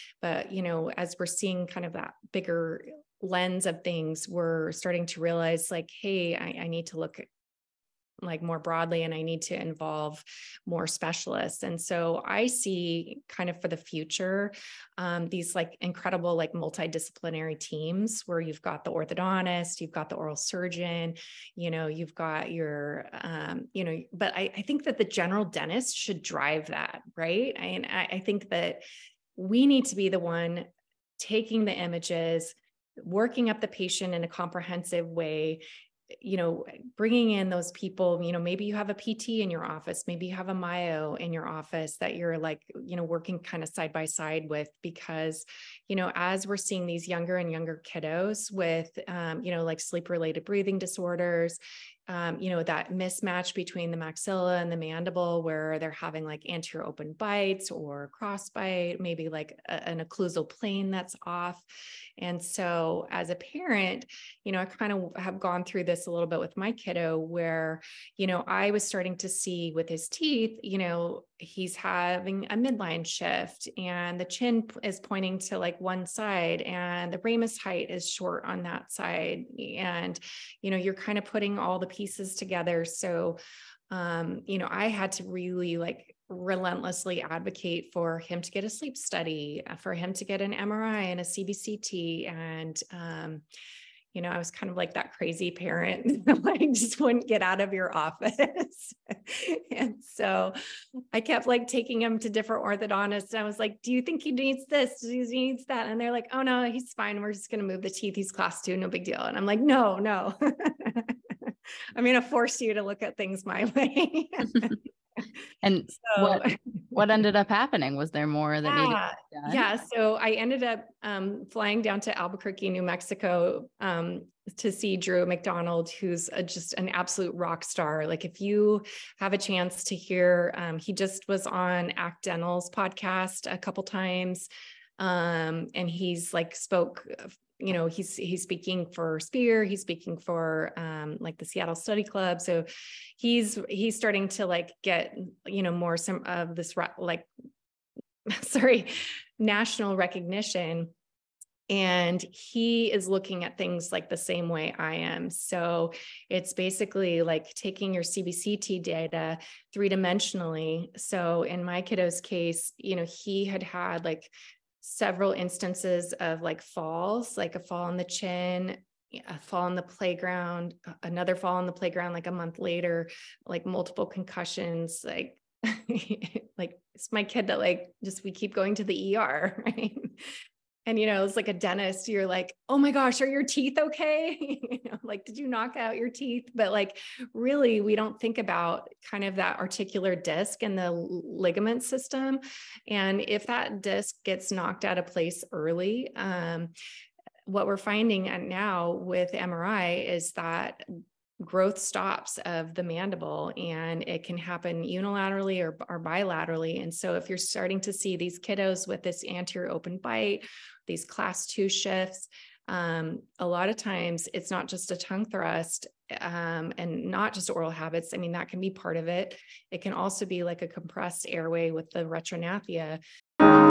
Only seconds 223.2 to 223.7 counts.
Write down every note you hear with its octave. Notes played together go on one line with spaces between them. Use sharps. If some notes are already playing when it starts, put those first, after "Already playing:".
D#2 D#3 G#3 C#4 D#4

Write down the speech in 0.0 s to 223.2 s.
But, you know, as we're seeing kind of that bigger lens of things, we're starting to realize like, hey, I, I need to look like more broadly and I need to involve more specialists. And so I see kind of for the future um, these like incredible like multidisciplinary teams where you've got the orthodontist, you've got the oral surgeon, you know, you've got your um, you know, but I, I think that the general dentist should drive that, right? And I, I think that we need to be the one taking the images working up the patient in a comprehensive way you know bringing in those people you know maybe you have a pt in your office maybe you have a myo in your office that you're like you know working kind of side by side with because you know as we're seeing these younger and younger kiddos with um, you know like sleep related breathing disorders um, you know, that mismatch between the maxilla and the mandible where they're having like anterior open bites or cross bite, maybe like a, an occlusal plane that's off. And so as a parent, you know, I kind of have gone through this a little bit with my kiddo where, you know, I was starting to see with his teeth, you know, he's having a midline shift and the chin is pointing to like one side and the ramus height is short on that side. And, you know, you're kind of putting all the pieces together. So, um, you know, I had to really like relentlessly advocate for him to get a sleep study, uh, for him to get an MRI and a CBCT. And, um, you know, I was kind of like that crazy parent that like just wouldn't get out of your office. and so I kept like taking him to different orthodontists. And I was like, do you think he needs this? Do he needs that? And they're like, oh no, he's fine. We're just going to move the teeth. He's class two, no big deal. And I'm like, no, no. I'm to force you to look at things my way. And so, what what ended up happening? Was there more that yeah, needed Yeah. So I ended up um, flying down to Albuquerque, New Mexico, um, to see Drew McDonald, who's a, just an absolute rock star. Like if you have a chance to hear, um, he just was on Act Dental's podcast a couple times um, and he's like spoke you know he's he's speaking for spear he's speaking for um, like the seattle study club so he's he's starting to like get you know more some of this like sorry national recognition and he is looking at things like the same way I am. So it's basically like taking your CBCT data three dimensionally. So in my kiddo's case, you know, he had had like several instances of like falls, like a fall on the chin, a fall on the playground, another fall on the playground like a month later, like multiple concussions, like like it's my kid that like just we keep going to the ER, right? And you know it's like a dentist you're like oh my gosh are your teeth okay? You know like did you knock out your teeth? But like really we don't think about kind of that articular disc and the ligament system. And if that disc gets knocked out of place early um, what we're finding now with mri is that growth stops of the mandible and it can happen unilaterally or, or bilaterally. And so if you're starting to see these kiddos with this anterior open bite these class two shifts. Um, a lot of times it's not just a tongue thrust um, and not just oral habits. I mean, that can be part of it. It can also be like a compressed airway with the retrognathia,